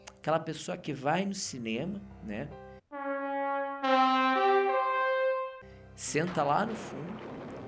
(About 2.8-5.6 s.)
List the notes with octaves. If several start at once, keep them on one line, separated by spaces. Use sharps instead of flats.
C#4
C4
G4
C5